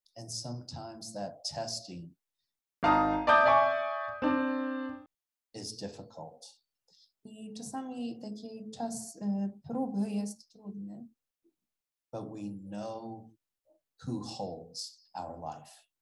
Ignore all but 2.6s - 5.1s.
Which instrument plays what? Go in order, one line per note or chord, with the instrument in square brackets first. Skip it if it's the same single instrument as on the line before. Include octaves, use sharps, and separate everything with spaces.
[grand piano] G#1 D#4 F5 A5 A#5 D#6
D5 E5 A5 D6 D#6 G6
D5 E5 G#5 C#6 D6
C4 D4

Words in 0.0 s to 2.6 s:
And sometimes that testing